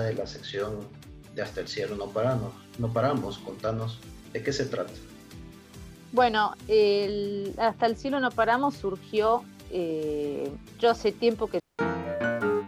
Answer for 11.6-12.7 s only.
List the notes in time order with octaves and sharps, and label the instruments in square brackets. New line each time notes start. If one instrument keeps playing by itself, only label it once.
[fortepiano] F2 E3 A#4
[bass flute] D5
[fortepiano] A#2 F#6
[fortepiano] G2 F6 [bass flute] G#4